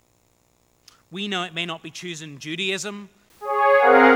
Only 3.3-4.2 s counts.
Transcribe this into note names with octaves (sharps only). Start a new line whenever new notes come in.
G#4 C#5
C4 G#4 A#4 F5 F#5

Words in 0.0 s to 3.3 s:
We know it may not be choosing Judaism